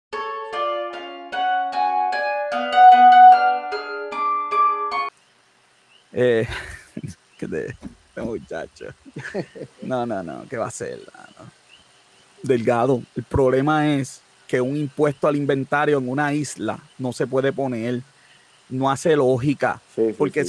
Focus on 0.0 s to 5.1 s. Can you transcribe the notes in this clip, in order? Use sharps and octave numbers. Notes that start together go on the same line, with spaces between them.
A4 C#5
F4 D5
C#4 F5
C#4 F#5
F#4 G#5
D4 G#5
B3 F5
F#5
B3 F#5
F#5
D4 F6
G#4 F6
D4 D6
G#4 D6
F4 C#6